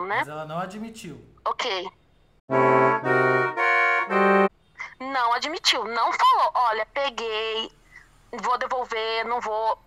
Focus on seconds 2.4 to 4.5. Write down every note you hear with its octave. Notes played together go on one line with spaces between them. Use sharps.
C3 A3 C#4 E4 A4 C#5
C3 D#4 F#4 A#4
F4 A#4 C#5 F#5
G3 F#4 A4 C5 D#5 G5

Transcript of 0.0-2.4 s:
né? Mas ela não admitiu. Ok.